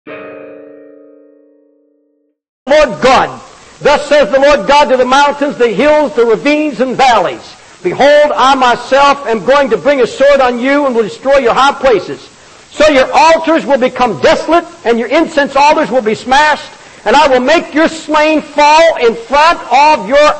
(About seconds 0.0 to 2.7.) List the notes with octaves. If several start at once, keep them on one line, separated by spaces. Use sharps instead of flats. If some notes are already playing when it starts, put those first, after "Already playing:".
D4 A4 A#4 C5 C#5 D#5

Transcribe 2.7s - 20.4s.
Lord God. Thus says the Lord God to the mountains, the hills, the ravines, and valleys. Behold, I myself am going to bring a sword on you and will destroy your high places. So your altars will become desolate and your incense altars will be smashed and I will make your slain fall in front of your